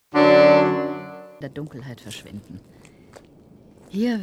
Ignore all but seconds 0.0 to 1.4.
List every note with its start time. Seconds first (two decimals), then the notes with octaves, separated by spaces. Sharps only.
0.13 F#2 D3 F#3 D4